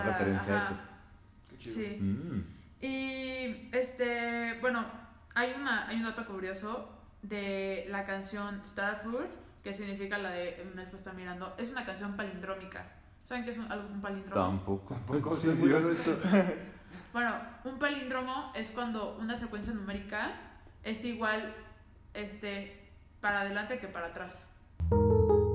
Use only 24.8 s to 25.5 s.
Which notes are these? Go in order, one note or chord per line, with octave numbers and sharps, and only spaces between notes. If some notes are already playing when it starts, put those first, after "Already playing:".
Already playing: E2
G#2 A#4
A4
G#2
G#4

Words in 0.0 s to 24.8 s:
Esa referencia a eso. Qué chido. Sí. Mm. Y este, bueno, hay una hay un dato curioso de la canción Starfur, que significa la de un elfo está mirando. Es una canción palindrómica. ¿Saben qué es un, algo- un palíndromo? Tampoco. Tampoco Sí, Dios. honesto. Bueno, un palíndromo es cuando una secuencia numérica es igual este, para adelante que para atrás.